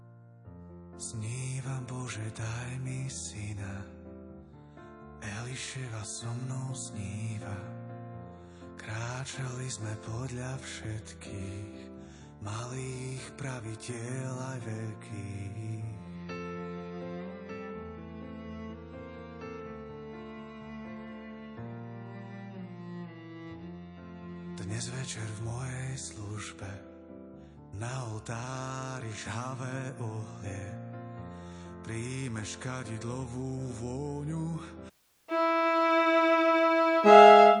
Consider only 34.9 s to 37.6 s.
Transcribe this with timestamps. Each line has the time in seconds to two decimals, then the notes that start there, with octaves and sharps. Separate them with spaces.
35.31 E4
37.05 G#3 E5 F5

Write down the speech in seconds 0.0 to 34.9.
Snívam Bože, daj mi syna, Eliševa so mnou sníva. Kráčali sme podľa všetkých malých pravidiel aj veľkých. Dnes večer v mojej službe na oltári žhavé ohlie Príjmeš kadidlovú vôňu,